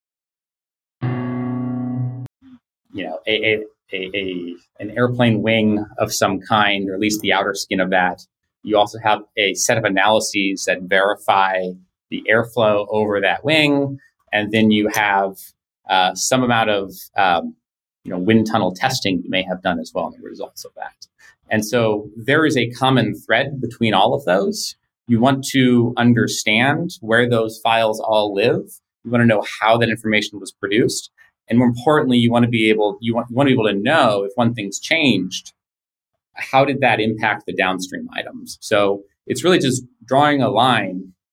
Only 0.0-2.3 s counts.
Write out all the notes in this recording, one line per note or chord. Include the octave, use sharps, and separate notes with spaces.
B2 C#4